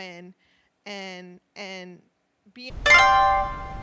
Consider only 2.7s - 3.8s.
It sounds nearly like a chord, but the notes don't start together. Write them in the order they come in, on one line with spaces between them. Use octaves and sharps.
D5 C6 F5 G5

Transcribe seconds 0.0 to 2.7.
in and and be